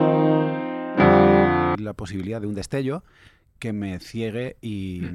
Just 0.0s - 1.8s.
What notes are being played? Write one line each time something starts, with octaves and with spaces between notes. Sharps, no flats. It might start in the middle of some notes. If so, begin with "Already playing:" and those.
Already playing: D#3 F3 C4 D#4
F2 D3 F3 G3